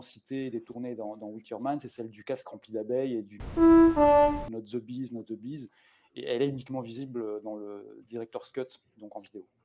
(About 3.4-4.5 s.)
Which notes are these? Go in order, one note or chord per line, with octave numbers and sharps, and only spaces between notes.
E4
D4